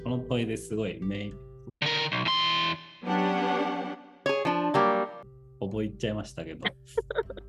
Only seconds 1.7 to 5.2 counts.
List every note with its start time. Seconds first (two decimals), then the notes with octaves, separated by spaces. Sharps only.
1.82 D3 A#4
2.12 B1
2.25 E2 C6
3.05 F#3 B3 C#4 D4 G4 F#5
4.26 G#4 C#5
4.45 F3 D4
4.74 F#3 G3 A#3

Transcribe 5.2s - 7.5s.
覚えっちゃいましたけど。